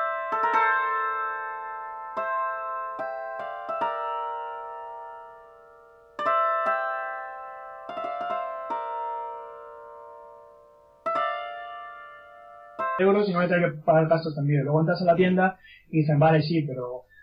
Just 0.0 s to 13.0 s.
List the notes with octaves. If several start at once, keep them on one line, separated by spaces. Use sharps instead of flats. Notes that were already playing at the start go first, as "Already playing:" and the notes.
Already playing: C5 D5 E5
A4
A#4
A4 C5
C5 E5
E5 G5
D5 F5
E5
A#4 D5
D5
C5 E5
E5 G5
F5
E5
D5 F5
F5
C5 E5
A#4 D5
E5
D5 F5
C5 E5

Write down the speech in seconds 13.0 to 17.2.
euros y no voy a tener que pagar gastos de envío. Luego entras en la tienda y dicen, vale, sí, pero